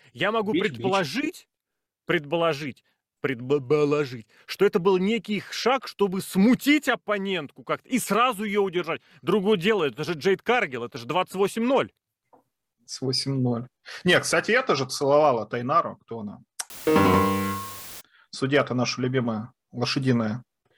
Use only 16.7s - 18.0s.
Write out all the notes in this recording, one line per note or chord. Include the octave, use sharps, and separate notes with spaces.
D#3
G2
F#2
G2